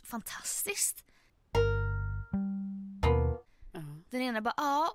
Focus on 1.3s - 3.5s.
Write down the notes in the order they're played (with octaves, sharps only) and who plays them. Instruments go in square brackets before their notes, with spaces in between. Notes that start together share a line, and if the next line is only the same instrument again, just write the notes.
[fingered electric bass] G1 [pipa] A#4
[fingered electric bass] G3
[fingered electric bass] D#2 B2 [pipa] F3 A#3 B3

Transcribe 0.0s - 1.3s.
fantastiskt.